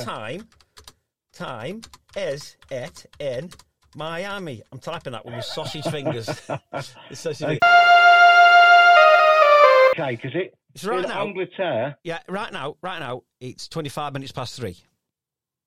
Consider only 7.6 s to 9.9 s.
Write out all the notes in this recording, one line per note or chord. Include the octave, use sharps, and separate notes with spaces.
F5
D#5
F5
D#5
D5
C5